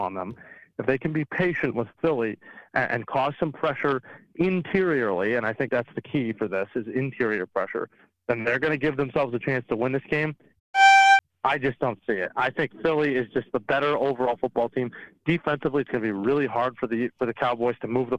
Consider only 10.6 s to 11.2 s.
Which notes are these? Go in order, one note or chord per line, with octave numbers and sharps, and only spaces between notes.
G5